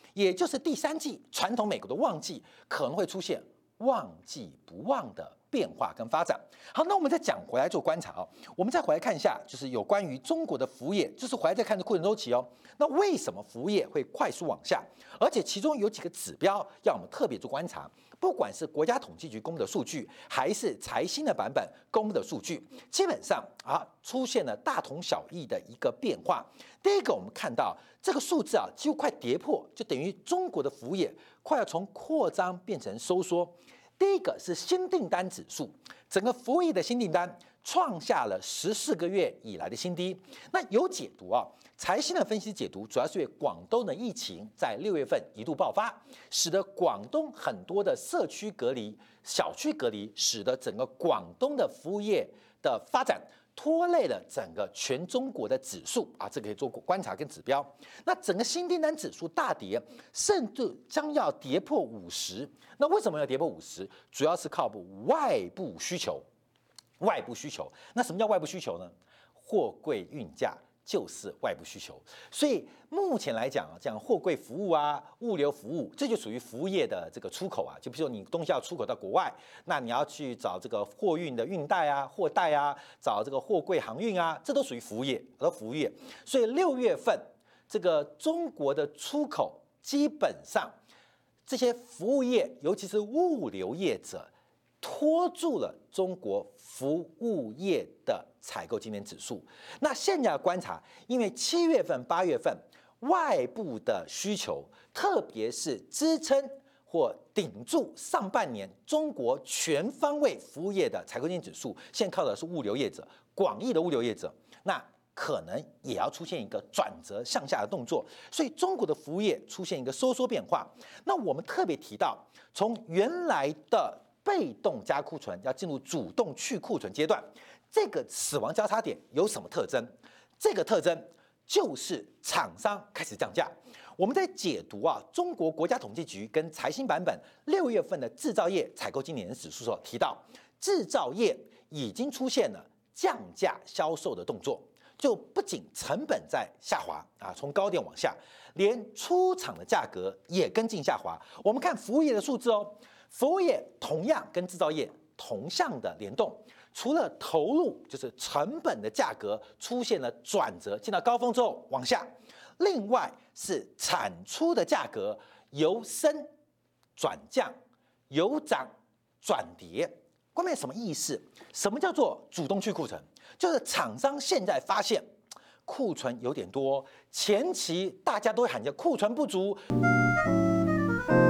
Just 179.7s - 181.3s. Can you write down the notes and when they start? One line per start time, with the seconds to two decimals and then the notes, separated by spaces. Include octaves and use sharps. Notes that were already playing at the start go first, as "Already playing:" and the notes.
Already playing: B2 G3 A#3 D4
179.83 F5
180.16 D#5
180.24 A2 F#3 A3 C#4 E4 E5
180.67 D#5
180.77 D5
180.88 A#4
180.98 B4
181.08 C3 F3 A#3 D#4 C5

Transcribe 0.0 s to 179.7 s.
也就是第三季传统美国的旺季可能会出现旺季不旺的变化跟发展。好，那我们再讲回来做观察哦，我们再回来看一下，就是有关于中国的服务业，就是回来再看这库存周期哦。那为什么服务业会快速往下？而且其中有几个指标要我们特别做观察。不管是国家统计局公布的数据，还是财新的版本公布的数据，基本上啊出现了大同小异的一个变化。第一个，我们看到这个数字啊几乎快跌破，就等于中国的服务业快要从扩张变成收缩。第一个是新订单指数，整个服务业的新订单。创下了十四个月以来的新低。那有解读啊，财新的分析解读主要是因为广东的疫情在六月份一度爆发，使得广东很多的社区隔离、小区隔离，使得整个广东的服务业的发展拖累了整个全中国的指数啊，这个可以做观察跟指标。那整个新订单指数大跌，甚至将要跌破五十。那为什么要跌破五十？主要是靠外部需求。外部需求，那什么叫外部需求呢？货柜运价就是外部需求，所以目前来讲啊，讲货柜服务啊、物流服务，这就属于服务业的这个出口啊。就比如说你东西要出口到国外，那你要去找这个货运的运代啊、货代啊，找这个货柜航运啊，这都属于服务业，都服务业。所以六月份这个中国的出口基本上这些服务业，尤其是物流业者。拖住了中国服务业的采购经理指数。那现在要观察，因为七月份、八月份外部的需求，特别是支撑或顶住上半年中国全方位服务业的采购经理指数，现在靠的是物流业者，广义的物流业者，那可能也要出现一个转折向下的动作。所以中国的服务业出现一个收缩变化。那我们特别提到，从原来的被动加库存要进入主动去库存阶段，这个死亡交叉点有什么特征？这个特征就是厂商开始降价。我们在解读啊，中国国家统计局跟财新版本六月份的制造业采购经理人指数时候提到，制造业已经出现了降价销售的动作，就不仅成本在下滑啊，从高点往下，连出厂的价格也跟进下滑。我们看服务业的数字哦。服务业同样跟制造业同向的联动，除了投入就是成本的价格出现了转折，见到高峰之后往下，另外是产出的价格由升转降，由涨转跌。关键什么意思？什么叫做主动去库存？就是厂商现在发现库存有点多，前期大家都喊着库存不足，